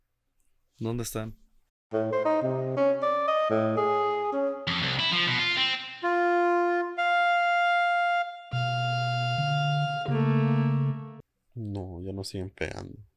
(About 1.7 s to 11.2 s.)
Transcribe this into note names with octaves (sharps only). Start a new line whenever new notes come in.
A2
C5
D#4
C3
C#4
D5
D#5
A2
G#4
C#4
F2
C2
E4
F3
B2
F4
C4
F4
F5
B2 F5
D3
C#3 A3 A#3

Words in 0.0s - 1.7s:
¿Dónde están?